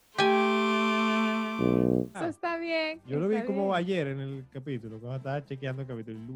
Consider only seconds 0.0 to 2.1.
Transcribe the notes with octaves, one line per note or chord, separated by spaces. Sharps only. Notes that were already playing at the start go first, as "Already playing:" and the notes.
A3 G4 G#5 C6 D6
B1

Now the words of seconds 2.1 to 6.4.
Eso está bien. Yo lo vi está como bien. ayer en el capítulo, cuando estaba chequeando el capítulo.